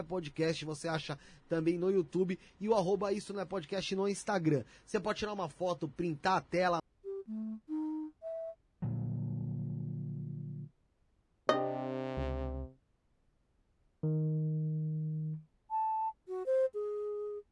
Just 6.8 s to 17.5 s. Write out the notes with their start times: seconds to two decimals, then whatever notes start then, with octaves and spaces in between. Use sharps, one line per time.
7.04 G4
7.27 A3
7.69 D#4
8.23 E5
8.82 A#2 D3 F3 F#3
11.49 C3 C4 D4 G4 D#5
12.17 C#2
14.03 D#3
15.71 A5
16.28 F#4
16.46 C5
16.74 G#4